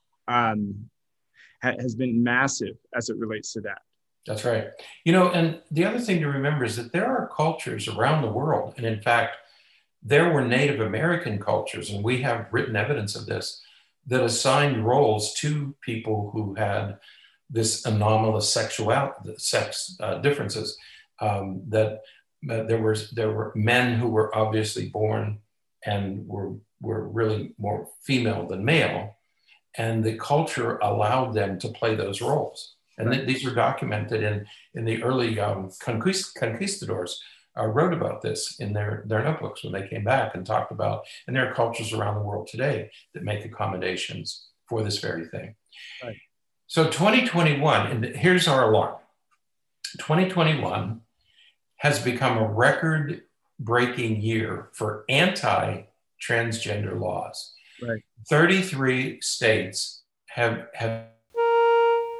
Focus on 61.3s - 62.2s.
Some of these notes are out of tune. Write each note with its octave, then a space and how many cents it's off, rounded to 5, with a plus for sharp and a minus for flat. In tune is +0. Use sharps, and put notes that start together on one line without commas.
A#4 +0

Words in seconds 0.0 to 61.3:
um, ha- has been massive as it relates to that. That's right. You know, and the other thing to remember is that there are cultures around the world, and in fact, there were Native American cultures, and we have written evidence of this that assigned roles to people who had this anomalous sexual sex uh, differences um, that there was there were men who were obviously born and were were really more female than male, and the culture allowed them to play those roles. And th- these are documented in in the early um, conquist- conquistadors. Uh, wrote about this in their, their notebooks when they came back and talked about, and there are cultures around the world today that make accommodations for this very thing. Right. So 2021, and here's our alarm 2021 has become a record breaking year for anti transgender laws. Right. 33 states have, have